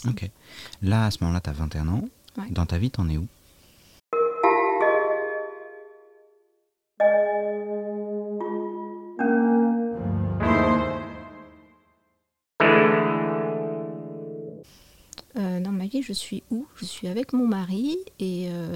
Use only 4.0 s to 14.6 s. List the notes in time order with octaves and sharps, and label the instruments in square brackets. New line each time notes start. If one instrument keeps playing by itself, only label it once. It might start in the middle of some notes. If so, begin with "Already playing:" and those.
[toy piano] A#4
F4 G4 F5 A5
G#4 D#5
[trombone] G#3 [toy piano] D#5 G#5
[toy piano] F4
[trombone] A#3 [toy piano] C#4 D4
[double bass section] D2 G2 F3
[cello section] D#2 C5 [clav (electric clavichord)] G#3 A3 E4
[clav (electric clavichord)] D3 E3 G#3 A3